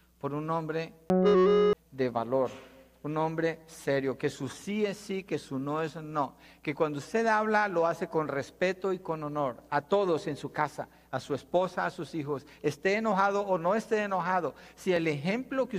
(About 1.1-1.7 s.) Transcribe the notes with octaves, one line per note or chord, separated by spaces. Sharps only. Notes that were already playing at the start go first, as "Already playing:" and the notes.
Already playing: F#3
G#4
F#4
G#4